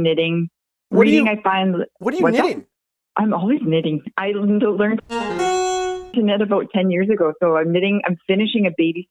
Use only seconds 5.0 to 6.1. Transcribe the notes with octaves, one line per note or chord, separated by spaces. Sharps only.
A#3
G#3
F3
F#4